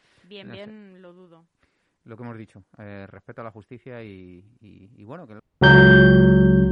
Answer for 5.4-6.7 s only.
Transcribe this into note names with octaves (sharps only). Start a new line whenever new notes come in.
C#2 F#3 G6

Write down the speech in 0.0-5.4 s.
Bien, No sé. bien, lo dudo. Lo que hemos dicho, eh, respeto a la justicia y, y- y bueno, que el